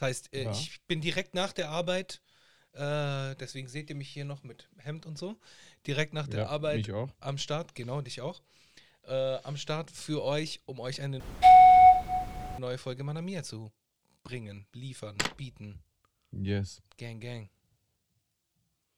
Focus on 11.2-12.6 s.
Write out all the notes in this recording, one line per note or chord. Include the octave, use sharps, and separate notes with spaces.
F#5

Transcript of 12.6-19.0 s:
neue Folge Manamia zu bringen, liefern, bieten. Yes. Gang, gang.